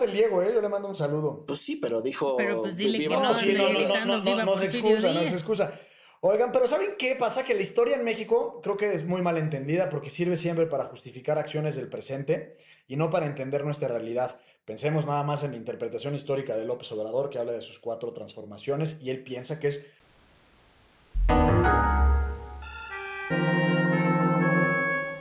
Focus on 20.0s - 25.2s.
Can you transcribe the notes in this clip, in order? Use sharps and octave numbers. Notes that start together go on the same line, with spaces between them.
F1
D#2 D#3 B3 D4
F2 G#2
C#2 G#4 A#4 F#5
A5 F6
G4 G#5
D#3 F3 C4 A#4
A4
C#5